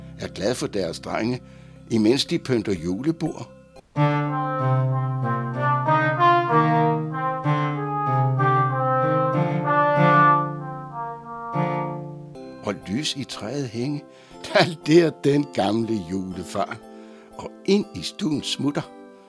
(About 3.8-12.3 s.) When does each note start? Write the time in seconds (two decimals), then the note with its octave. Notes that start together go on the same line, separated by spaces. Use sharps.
3.96 D3 D4
4.29 C4
4.60 C3
4.92 C4
5.22 A#2 C4
5.54 C3 D4
5.86 D3 D#4
6.18 F4
6.49 D#3 A#3
7.13 C4
7.44 D3 C4
7.76 G#4
8.06 C3
8.38 D3 G4
8.70 C4
9.02 D#3
9.33 D3 F3
9.65 D4
9.96 D3 F3
10.60 C4
10.91 A#3
11.23 A#3
11.54 D3 F3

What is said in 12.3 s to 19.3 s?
og lys i træet hænge, der der den gamle julefar, og ind i stuen smutter.